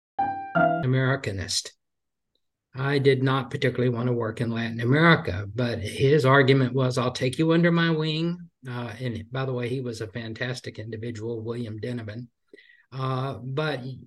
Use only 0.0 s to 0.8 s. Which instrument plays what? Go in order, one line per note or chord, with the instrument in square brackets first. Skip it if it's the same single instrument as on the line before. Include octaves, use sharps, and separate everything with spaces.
[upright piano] G5
[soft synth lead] E3 [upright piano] E5 F5 F6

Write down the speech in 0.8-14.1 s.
Americanist. I did not particularly want to work in Latin America, but his argument was, I'll take you under my wing. Uh, and by the way, he was a fantastic individual, William Denevan. Uh, but